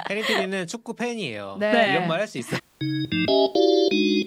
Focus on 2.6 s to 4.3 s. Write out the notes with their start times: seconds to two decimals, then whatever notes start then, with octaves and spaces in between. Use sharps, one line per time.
2.81 C#3 D#4
3.12 G2 F3 A3 D#4
3.28 C#4 G4 D#5 E5 G#5
3.55 E4 F#4 G4 D5 F5
3.91 G#3 D4 D#4 F#4